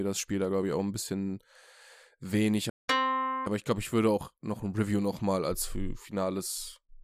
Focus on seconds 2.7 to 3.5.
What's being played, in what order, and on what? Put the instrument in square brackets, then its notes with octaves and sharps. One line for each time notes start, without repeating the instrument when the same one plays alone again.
[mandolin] C4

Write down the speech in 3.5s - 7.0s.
Aber ich glaube, ich würde auch noch ein Review nochmal als finales